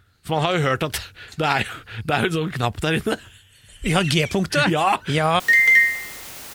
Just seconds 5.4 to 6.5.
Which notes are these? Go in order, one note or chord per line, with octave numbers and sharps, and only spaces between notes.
A#6
C7
C7
A#6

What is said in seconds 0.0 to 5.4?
For man har jo hørt at det er, jo- det er jo en sånn knapp der inne. Ja, G-punktet. Ja, ja.